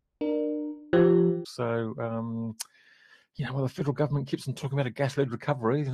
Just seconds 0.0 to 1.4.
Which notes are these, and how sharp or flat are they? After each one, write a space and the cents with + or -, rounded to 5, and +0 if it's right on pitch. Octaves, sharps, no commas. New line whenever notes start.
D4 +30 A#4 +0
F3 -15 G4 -15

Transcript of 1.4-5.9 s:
So. Um, you know, well, the federal government keeps on talking about a gas-led recovery.